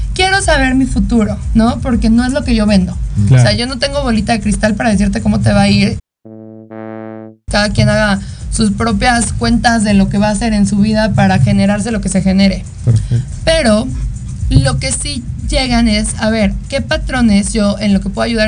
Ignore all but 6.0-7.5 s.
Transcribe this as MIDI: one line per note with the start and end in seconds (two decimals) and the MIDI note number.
6.25 6.63 45
6.70 7.28 45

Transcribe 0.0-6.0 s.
quiero saber mi futuro, ¿no? Porque no es lo que yo vendo. Claro. O sea, yo no tengo bolita de cristal para decirte cómo te va a ir.